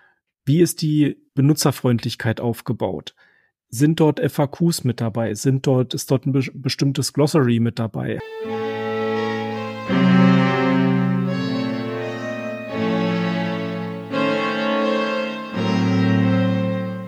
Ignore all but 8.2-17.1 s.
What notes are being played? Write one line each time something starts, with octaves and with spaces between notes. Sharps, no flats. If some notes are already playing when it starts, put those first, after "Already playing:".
Already playing: A4
A2 A3 C#4
A#4
C5
C3 F#3 C4
A#2 A3 C4 C#5
D#5
A2 F3 A3 C#4 C#5
D#3 A3 C#4 C5
C5
A2 F#3 C4 A#4
C5